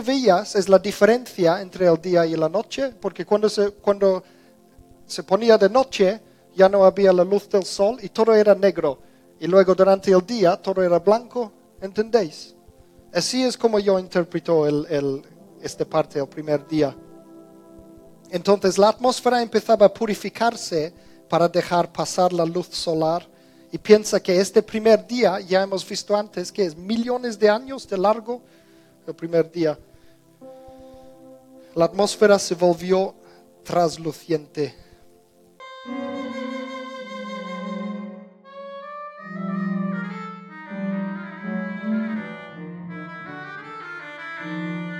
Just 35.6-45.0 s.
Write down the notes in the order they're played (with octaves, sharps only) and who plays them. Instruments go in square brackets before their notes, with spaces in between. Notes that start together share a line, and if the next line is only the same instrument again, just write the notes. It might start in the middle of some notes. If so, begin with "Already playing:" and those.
Already playing: [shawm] C5
[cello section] B3 C#4
A#3 C4
F#3 G#3
[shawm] C#5
D5
D5
[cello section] F3 G3 [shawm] D#5
[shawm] E5
D5
D#5
D5
A#4
G#4
A4
D#4
[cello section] F3 G3 [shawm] D4
[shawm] D#4
F4
E4
D#4
[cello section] F#3 G#3 [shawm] E4
[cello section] G3 A3
[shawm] F4
E4
D#4
[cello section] E3 F#3 [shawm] D4
[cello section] D#3 F3
[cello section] D#3 [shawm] E4
[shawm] E4
[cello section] D3 [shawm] F#4
[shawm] G4
G#4
[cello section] D#3 [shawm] A4
[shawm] F4
D4
E4
[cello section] D#3 F3 [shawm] D4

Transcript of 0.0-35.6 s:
veías es la diferencia entre el día y la noche, porque cuando se, cuando se ponía de noche ya no había la luz del sol y todo era negro. Y luego durante el día todo era blanco ¿Entendéis? Así es como yo interpreto el, esta parte el primer día. Entonces la atmósfera empezaba a purificarse para dejar pasar la luz solar. Y piensa que este primer día, ya hemos visto antes, que es millones de años de largo, el primer día. La atmósfera se volvió trasluciente.